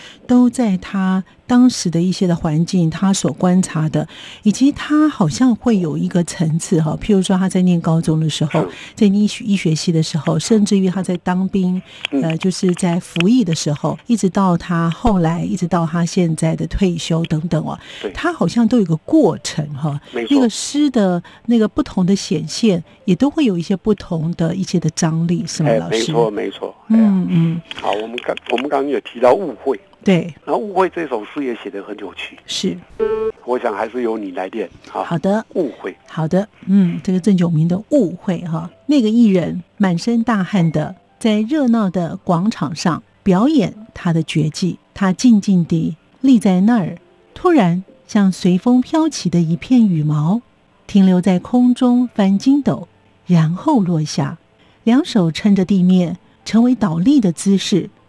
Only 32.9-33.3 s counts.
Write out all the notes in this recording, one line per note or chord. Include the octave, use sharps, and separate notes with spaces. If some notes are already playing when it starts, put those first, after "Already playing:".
A3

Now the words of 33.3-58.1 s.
我想还是由你来念好。好的，误会，好的，嗯，这个郑九明的误会哈，那个艺人满身大汗的在热闹的广场上表演他的绝技，他静静地立在那儿，突然像随风飘起的一片羽毛，停留在空中翻筋斗，然后落下，两手撑着地面，成为倒立的姿势，